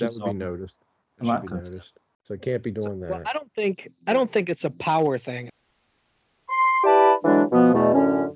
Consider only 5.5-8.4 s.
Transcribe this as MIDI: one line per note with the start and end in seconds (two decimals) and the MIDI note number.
6.49 6.79 84
6.84 7.13 64
6.84 7.13 67
6.84 7.13 71
6.84 7.13 74
6.84 7.13 81
6.84 7.13 83
7.24 7.43 50
7.24 7.43 52
7.24 7.43 54
7.24 7.43 56
7.24 7.43 62
7.51 7.71 47
7.51 7.71 53
7.51 7.71 59
7.73 7.91 40
7.73 7.91 47
7.73 7.91 57
7.94 8.24 42
7.94 8.24 45
7.94 8.24 50
7.94 8.24 61